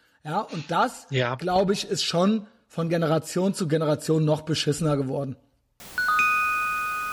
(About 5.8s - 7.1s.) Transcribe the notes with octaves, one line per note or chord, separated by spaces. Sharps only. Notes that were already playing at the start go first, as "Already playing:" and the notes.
F#6
D#6
D#7